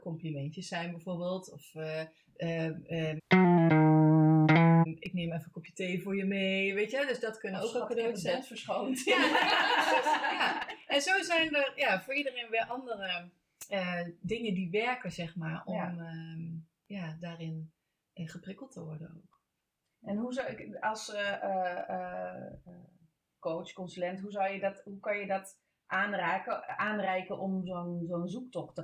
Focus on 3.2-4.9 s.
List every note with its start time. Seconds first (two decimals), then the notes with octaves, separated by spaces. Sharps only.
3.32 F#3
3.44 F3
3.58 E3
3.71 D#3
4.49 D#3
4.55 E3